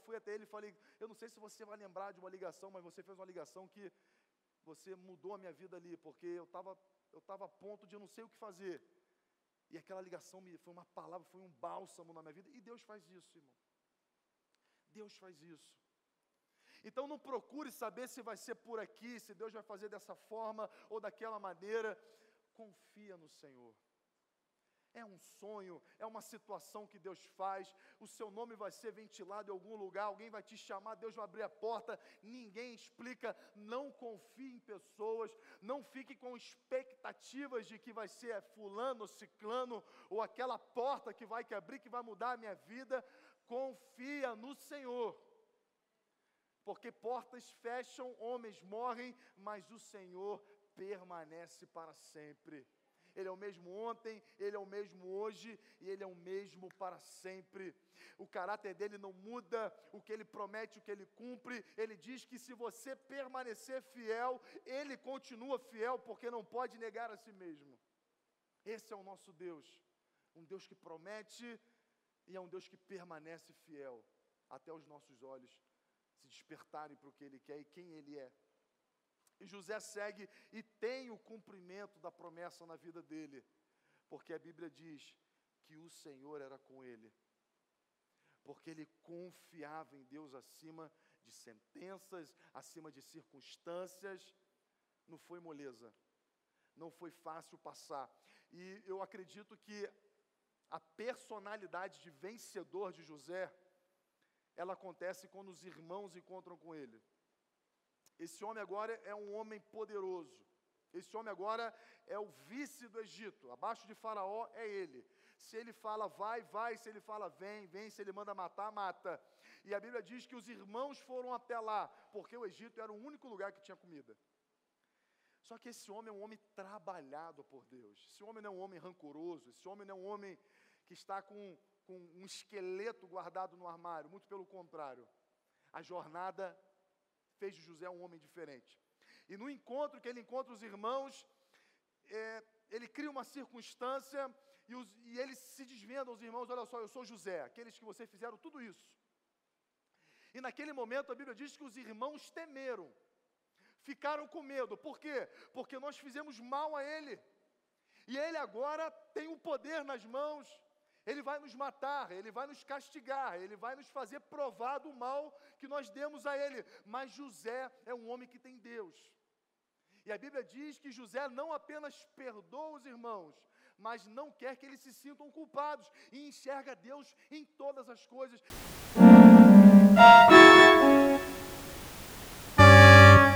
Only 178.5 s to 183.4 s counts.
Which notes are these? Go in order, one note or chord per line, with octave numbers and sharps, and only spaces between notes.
F#3 A3 A#3 C4 D4
G3 G#3
E5 F5 A#5
E4 F#4 G#4 C#6 E6 A6
C#4
G2 C#4 D5